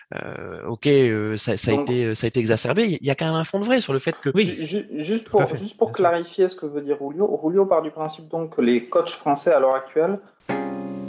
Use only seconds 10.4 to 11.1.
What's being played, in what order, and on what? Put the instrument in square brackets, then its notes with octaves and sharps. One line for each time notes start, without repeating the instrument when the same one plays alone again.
[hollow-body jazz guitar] C3 G3 C#4 F4 G#4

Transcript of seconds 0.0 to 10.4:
euh, ok, euh, ça, ça a Donc- été ça a été exacerbé, il y a quand même un fond de vrai sur le fait que Oui. Ju- ju- Juste pour, juste clarifier ce que veut dire Julio, Julio part du principe donc que les coachs français à l'heure actuelle